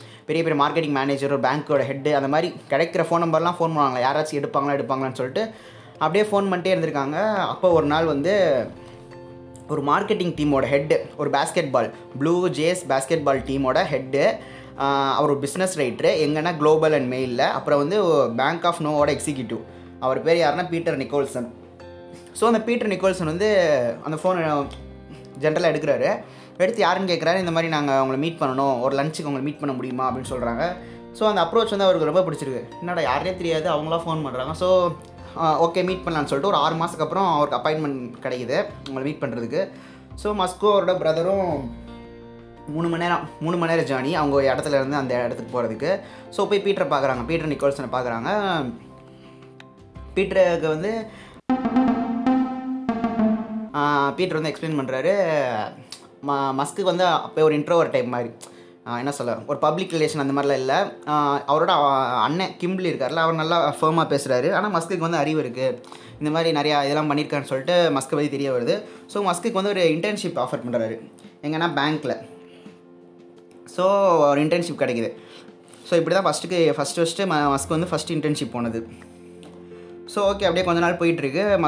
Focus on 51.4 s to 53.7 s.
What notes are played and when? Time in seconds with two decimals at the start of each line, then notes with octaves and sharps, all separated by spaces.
51.49 C4
51.65 A#3
51.76 C4
51.88 A#3
52.26 C4
52.89 A#3
53.04 A#3
53.19 A3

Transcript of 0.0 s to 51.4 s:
பெரிய பெரிய மார்க்கெட்டிங் மேனேஜர் ஒரு பேங்க்கோட ஹெட்டு அந்த மாதிரி கிடைக்கிற ஃபோன் நம்பர்லாம் ஃபோன் பண்ணுவாங்களா யாராச்சும் எடுப்பாங்களா எடுப்பாங்களான்னு சொல்லிட்டு அப்படியே ஃபோன் பண்ணிட்டே இருந்திருக்காங்க. அப்போ ஒரு நாள் வந்து ஒரு மார்க்கெட்டிங் டீமோட ஹெட்டு ஒரு basketball Blue Jays basketball டீமோட ஹெட்டு அவர் ஒரு பிஸ்னஸ் ரைட்ரு எங்கன்னா குளோபல் அண்ட் மெயிலில் அப்புறம் வந்து பேங்க் ஆஃப் நோவோட எக்ஸிக்யூட்டிவ் அவர் பேர் யாருன்னா பீட்டர் நிக்கோல்சன் ஸோ அந்த பீட்டர் நிக்கோல்சன் வந்து அந்த ஃபோனை ஜென்ரலாக எடுக்கிறாரு. எடுத்து யாருன்னு கேட்குறாரு இந்த மாதிரி நாங்கள் அவங்கள மீட் பண்ணணும். ஒரு லஞ்சுக்கு அவங்களை மீட் பண்ண முடியுமா? அப்படின்னு சொல்கிறாங்க ஸோ அந்த அப்ரோச் வந்து அவருக்கு ரொம்ப பிடிச்சிருக்கு. என்னடா யாரே தெரியாது. அவங்களாம் ஃபோன் பண்ணுறாங்க ஸோ ஓகே மீட் பண்ணலான்னு சொல்லிட்டு ஒரு ஆறு மாதத்துக்கு அப்புறம் அவருக்கு அப்பாயின்மெண்ட் கிடைக்குது. உங்களை மீட் பண்ணுறதுக்கு ஸோ மஸ்கோ அவரோட பிரதரும் மூணு மணி நேரம் மூணு மணி நேரம் ஜேர்னி அவங்க இடத்துல இருந்து அந்த இடத்துக்கு போகிறதுக்கு ஸோ போய் பீட்டரை பார்க்குறாங்க. பீட்டர் நிக்கோல்சனை பார்க்குறாங்க. பீட்டருக்கு வந்து